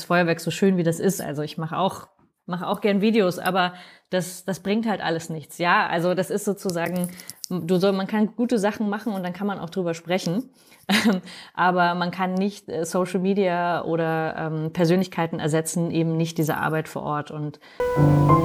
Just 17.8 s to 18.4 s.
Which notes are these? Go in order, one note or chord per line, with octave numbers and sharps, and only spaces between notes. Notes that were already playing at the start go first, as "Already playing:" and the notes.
Already playing: B4 B5
G1 F2 D3
E3 C6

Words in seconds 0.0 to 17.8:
Feuerwerk, so schön wie das ist. Also ich mache auch mache auch gern Videos, aber das, das bringt halt alles nichts. Ja, also das ist sozusagen, du soll, man kann gute Sachen machen und dann kann man auch drüber sprechen. aber man kann nicht äh, Social Media oder ähm, Persönlichkeiten ersetzen, eben nicht diese Arbeit vor Ort. Und